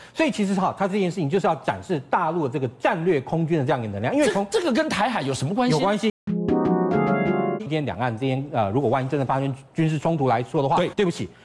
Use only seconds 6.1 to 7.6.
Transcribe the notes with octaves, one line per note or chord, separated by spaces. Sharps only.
F3 G#3
B3 C#4 D#4 F#4 G4
F3 F#3 D#4 F#4
D3 A3 G#4 A4 F5
G3 C#5 F5
G3 F4 F#4